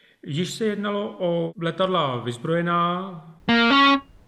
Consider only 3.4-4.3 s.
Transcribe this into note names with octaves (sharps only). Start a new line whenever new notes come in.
A#3
C#4